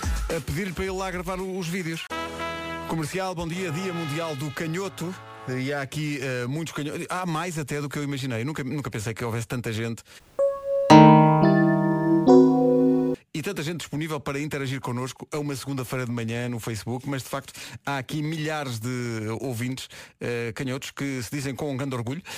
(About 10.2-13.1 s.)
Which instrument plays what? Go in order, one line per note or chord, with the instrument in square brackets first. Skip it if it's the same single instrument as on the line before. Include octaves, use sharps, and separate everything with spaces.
[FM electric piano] C#5
[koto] D#3 [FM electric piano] A3 D4 B5
[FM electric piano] G3 E4 A6
C4 F#4 B4